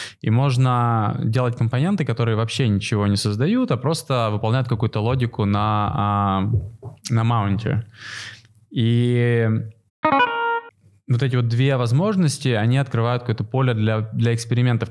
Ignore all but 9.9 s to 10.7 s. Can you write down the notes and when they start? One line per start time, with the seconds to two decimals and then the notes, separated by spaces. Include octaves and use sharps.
10.05 D#4
10.12 C#4
10.19 B4
10.27 A#4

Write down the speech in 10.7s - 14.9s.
вот эти вот две возможности, они открывают какое-то поле для, для экспериментов.